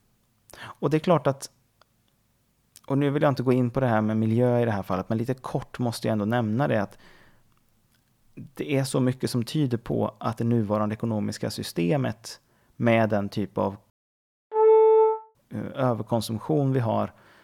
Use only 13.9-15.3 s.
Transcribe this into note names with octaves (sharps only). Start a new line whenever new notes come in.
A4